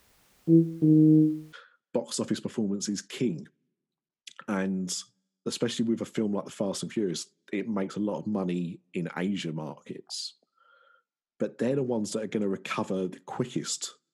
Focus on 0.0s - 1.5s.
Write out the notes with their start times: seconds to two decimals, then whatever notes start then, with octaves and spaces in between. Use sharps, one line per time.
0.48 E3
0.82 D#3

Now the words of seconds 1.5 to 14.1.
box office performance is king, and especially with a film like The Fast and Furious, it makes a lot of money in Asia markets but they're the ones that are going to recover the quickest